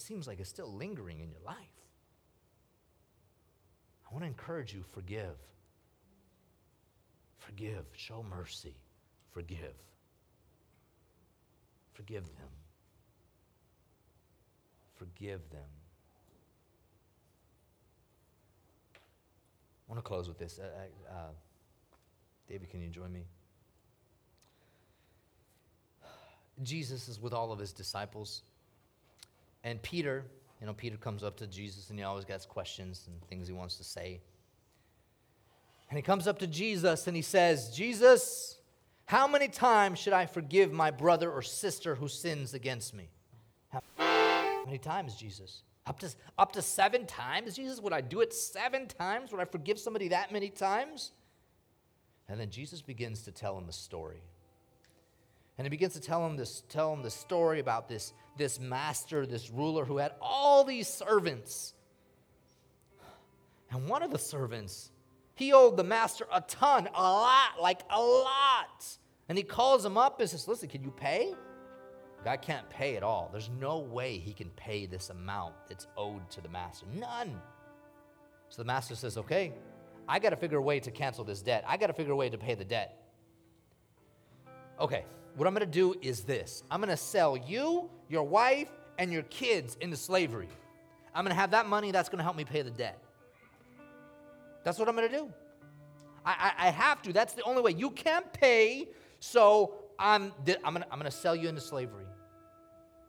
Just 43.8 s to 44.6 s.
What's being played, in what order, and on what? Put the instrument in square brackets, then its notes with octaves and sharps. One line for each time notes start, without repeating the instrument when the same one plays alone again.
[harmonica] E3 C5 F5 [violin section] G4 A4